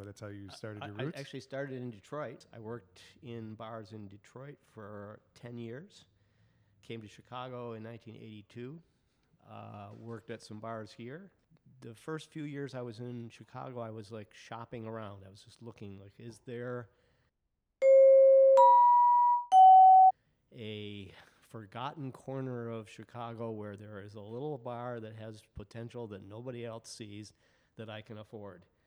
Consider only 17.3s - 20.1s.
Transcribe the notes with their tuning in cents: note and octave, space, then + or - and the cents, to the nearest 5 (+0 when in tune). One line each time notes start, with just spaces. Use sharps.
C5 +45
B5 -35
F#5 +35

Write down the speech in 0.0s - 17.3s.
That's how you started I, your I roots. actually started in Detroit. I worked in bars in Detroit for 10 years. Came to Chicago in 1982. Uh, worked at some bars here. The first few years I was in Chicago, I was like shopping around. I was just looking like, is there